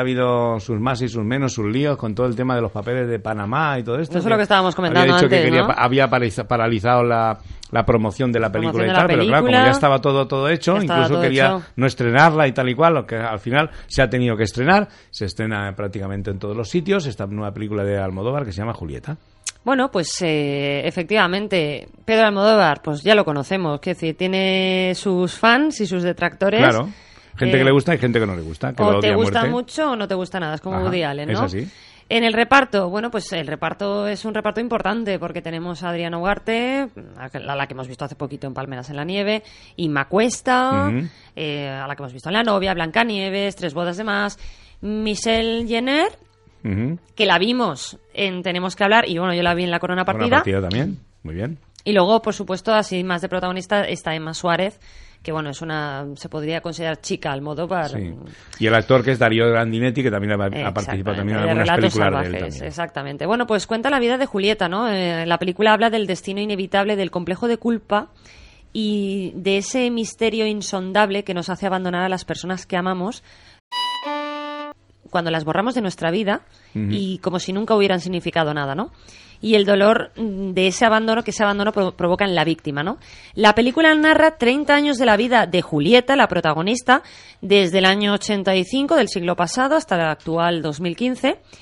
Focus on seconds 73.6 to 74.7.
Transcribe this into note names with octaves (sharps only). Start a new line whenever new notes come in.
B5
D4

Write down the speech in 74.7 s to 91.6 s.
cuando las borramos de nuestra vida y como si nunca hubieran significado nada, ¿no? Y el dolor de ese abandono que ese abandono pro- provoca en la víctima, ¿no? La película narra 30 años de la vida de Julieta, la protagonista, desde el año 85 del siglo pasado hasta el actual 2015.